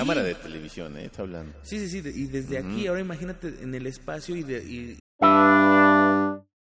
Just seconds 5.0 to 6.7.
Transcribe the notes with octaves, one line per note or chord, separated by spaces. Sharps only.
G2 D4 B4 E5